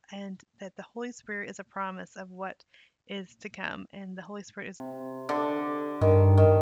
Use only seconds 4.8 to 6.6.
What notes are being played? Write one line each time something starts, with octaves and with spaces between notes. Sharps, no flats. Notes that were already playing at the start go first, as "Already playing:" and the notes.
Already playing: C3
D3
G2 D#3
D#3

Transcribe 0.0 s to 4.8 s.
and that the Holy Spirit is a promise of what is to come. And the Holy Spirit is